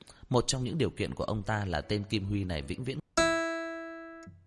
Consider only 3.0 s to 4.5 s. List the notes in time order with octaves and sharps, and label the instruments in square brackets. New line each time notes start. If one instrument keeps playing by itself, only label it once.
[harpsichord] E4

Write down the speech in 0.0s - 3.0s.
Một trong những điều kiện của ông ta là tên Kim Huy này vĩnh viễn